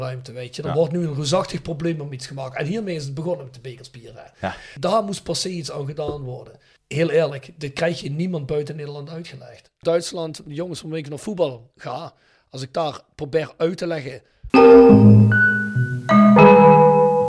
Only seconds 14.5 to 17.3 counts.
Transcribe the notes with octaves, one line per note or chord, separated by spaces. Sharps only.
C4 G4 A#4 G5 A5
A2 G#3
F#6
B2
G#3 E5
D#3 G3 G#4 B4 G#5 B5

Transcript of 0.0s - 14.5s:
ruimte, weet je. Er Ja. wordt nu een reusachtig probleem om iets gemaakt. En hiermee is het begonnen met de. Ja. Daar moest per se iets aan gedaan worden. Heel eerlijk, dit krijg je niemand buiten Nederland uitgelegd. Duitsland, de jongens van weken naar voetbal ga. Als ik daar probeer uit te leggen